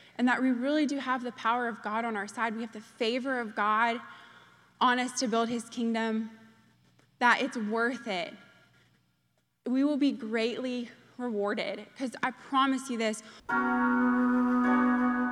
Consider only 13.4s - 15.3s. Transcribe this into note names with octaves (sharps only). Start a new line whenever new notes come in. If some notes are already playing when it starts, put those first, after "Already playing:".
F#3 B3 C#4 F#4 A#4
D4 F#4 C#5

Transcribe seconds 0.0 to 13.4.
and that we really do have the power of God on our side. We have the favor of God on us to build his kingdom, that it's worth it. We will be greatly rewarded because I promise you this